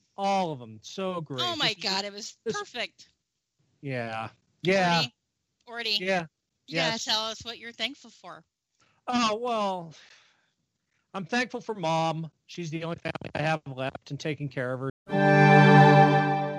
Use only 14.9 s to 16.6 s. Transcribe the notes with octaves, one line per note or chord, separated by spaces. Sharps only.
D3 G3 G5 A5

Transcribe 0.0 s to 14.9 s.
all of them, so great. oh my God, it was this- perfect. Yeah, yeah, Orty, yeah. you gotta yes. tell us what you're thankful for. Oh well, I'm thankful for mom. She's the only family I have left and taking care of her.